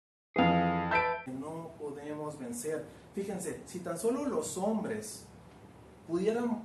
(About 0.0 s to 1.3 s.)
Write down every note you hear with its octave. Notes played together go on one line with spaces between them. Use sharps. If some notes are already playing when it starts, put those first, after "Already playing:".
F2 E3 G#4 F5
B4 E5 A5 G6 D7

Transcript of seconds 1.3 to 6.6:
no podemos vencer. Fíjense, si tan solo los hombres pudieran,